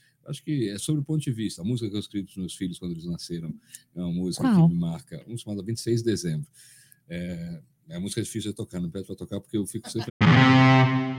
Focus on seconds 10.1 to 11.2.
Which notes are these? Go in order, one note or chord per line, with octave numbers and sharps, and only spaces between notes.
G#2
E2
B2
C3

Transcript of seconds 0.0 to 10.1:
Acho que é sobre o ponto de vista. A música que eu escrevi para os meus filhos quando eles nasceram é uma música Qual? que me marca. Uma chamada 26 de dezembro. É, é a música difícil de tocar, não pede para tocar porque eu fico sempre